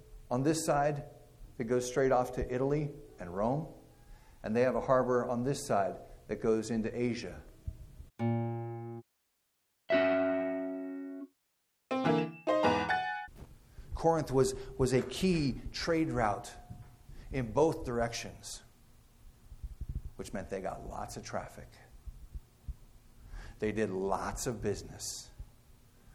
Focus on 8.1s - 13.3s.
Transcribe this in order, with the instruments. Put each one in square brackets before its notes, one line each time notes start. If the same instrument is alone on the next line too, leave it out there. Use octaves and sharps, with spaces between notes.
[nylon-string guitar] A#2
[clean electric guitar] C#4 F#4 E5
[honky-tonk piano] C4
D3 E3 A#3 E4
E7
D#4 C5 D#5
E2 G#2 E3 B4 A#5
F#5 G#5 F#6 A6